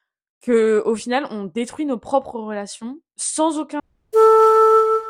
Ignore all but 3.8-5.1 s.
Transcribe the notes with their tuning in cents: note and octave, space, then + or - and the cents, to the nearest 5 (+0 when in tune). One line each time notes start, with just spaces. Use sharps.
A4 +5